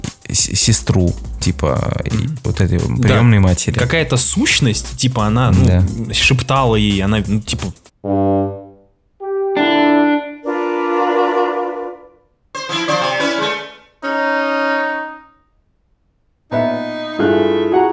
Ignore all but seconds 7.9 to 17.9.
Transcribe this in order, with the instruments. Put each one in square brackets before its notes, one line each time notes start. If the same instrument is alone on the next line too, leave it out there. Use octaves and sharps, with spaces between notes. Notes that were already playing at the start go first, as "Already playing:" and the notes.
[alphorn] G2
[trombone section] G4
[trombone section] A#2 D3 E4 [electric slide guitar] D4
[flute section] D4 F4 A#4 B4
[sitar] C5
F3 E4
F3 C5 D5
C3
C#4 E4 B4
G#3 A3
[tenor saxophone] C#4 [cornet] D#4
[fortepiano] A#2 B3 E5 [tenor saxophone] D#4
[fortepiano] G2 F5 F#6 [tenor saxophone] A3 [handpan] E4 F4 G#4
[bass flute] F#4 [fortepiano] G#4 F#5 A#5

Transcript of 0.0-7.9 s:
сестру, типа, и вот этой приемной матери. Какая-то сущность, типа она ну, Да. шептала ей, она ну, типа